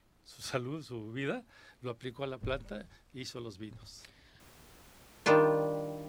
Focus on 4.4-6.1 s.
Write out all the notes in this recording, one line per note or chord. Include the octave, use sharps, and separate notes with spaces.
D#3 G3 D4 F4